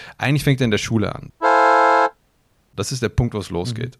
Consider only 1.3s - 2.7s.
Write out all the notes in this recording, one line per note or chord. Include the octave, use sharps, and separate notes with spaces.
E4 A4 C5 F5 G#5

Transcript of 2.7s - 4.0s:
Das ist der Punkt, wo es losgeht.